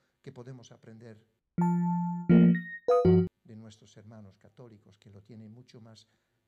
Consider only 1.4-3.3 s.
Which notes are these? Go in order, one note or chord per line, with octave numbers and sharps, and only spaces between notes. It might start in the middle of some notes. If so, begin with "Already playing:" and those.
F3 A5
F3 A3 A#3
A#6
B4 F5 D#6
G2 F3 F#4